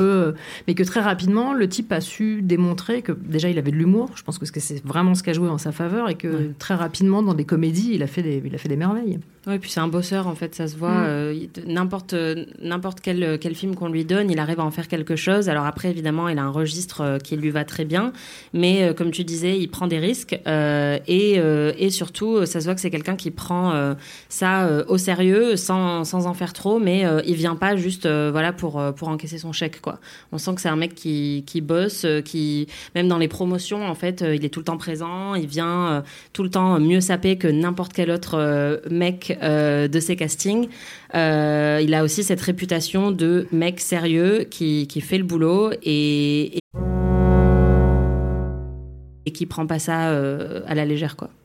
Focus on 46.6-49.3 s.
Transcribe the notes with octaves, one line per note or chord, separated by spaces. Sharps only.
C2 F#3